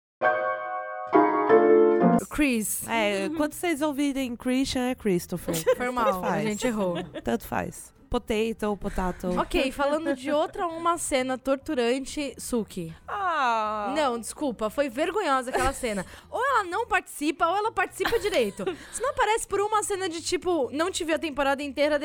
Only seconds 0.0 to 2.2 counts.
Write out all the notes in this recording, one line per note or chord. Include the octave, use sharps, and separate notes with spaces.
C5 D#5 F#5 C#6 G6
D#4 G#4 F5 B5 C#6
A3 D4 F4 A4
F3 A#3 B3 C#4 F4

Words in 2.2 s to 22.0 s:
O Chris. É, quando vocês ouvirem Christian, é Christopher. Foi mal, Tanto a gente errou. Tanto faz. Potato, potato. ok, falando de outra uma cena torturante, Suki. Ah. Não, desculpa, foi vergonhosa aquela cena. Ou ela não participa, ou ela participa direito. Se não aparece por uma cena de tipo, não te vi a temporada inteira, de